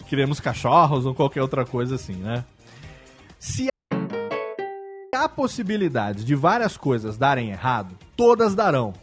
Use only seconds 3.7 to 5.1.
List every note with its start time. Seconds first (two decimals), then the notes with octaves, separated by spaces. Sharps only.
3.91 C#3 E3 F#3 A3 C#4
4.10 G#2 A#4
4.31 A4 B4 C#5 E5
4.59 G4